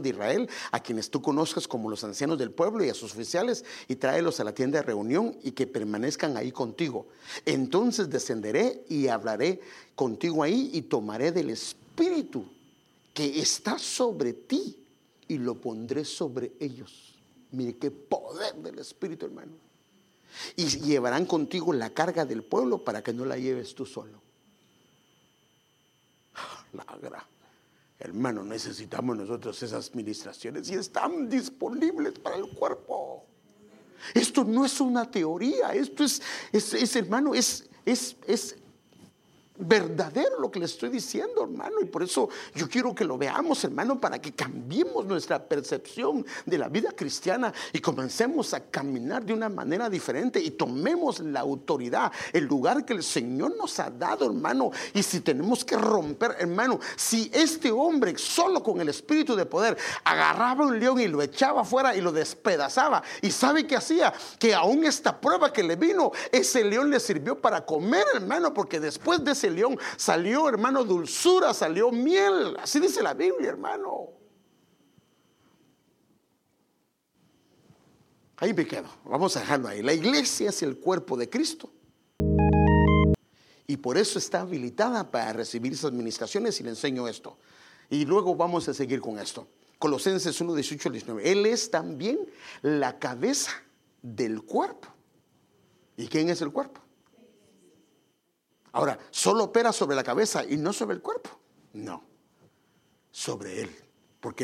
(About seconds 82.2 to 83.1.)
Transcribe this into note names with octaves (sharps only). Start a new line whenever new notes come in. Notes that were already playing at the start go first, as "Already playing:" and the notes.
Already playing: D#2 D#3 G#3
G#5
G#5
A#5
C6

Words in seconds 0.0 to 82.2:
de Israel, a quienes tú conozcas como los ancianos del pueblo y a sus oficiales, y tráelos a la tienda de reunión y que permanezcan ahí contigo. Entonces descenderé y hablaré contigo ahí y tomaré del espíritu que está sobre ti y lo pondré sobre ellos. Mire qué poder del espíritu, hermano. Y llevarán contigo la carga del pueblo para que no la lleves tú solo la Hermano, necesitamos nosotros esas ministraciones y están disponibles para el cuerpo. Esto no es una teoría, esto es, es, hermano, es, es, es verdadero lo que le estoy diciendo, hermano. Y por eso yo quiero que lo veamos, hermano, para que cambiemos nuestra percepción de la vida cristiana y comencemos a caminar de una manera diferente y tomemos la autoridad, el lugar que el Señor nos ha dado, hermano. Y si tenemos que romper, hermano, si este hombre solo con el espíritu de poder agarraba un león y lo echaba afuera y lo despedazaba, y sabe que hacía que aún esta prueba que le vino, ese león le sirvió para comer, hermano, porque después de ese león salió, hermano, dulzura, salió miel. Así dice la Biblia, hermano. Ahí me quedo. Vamos a ahí. La iglesia es el cuerpo de Cristo.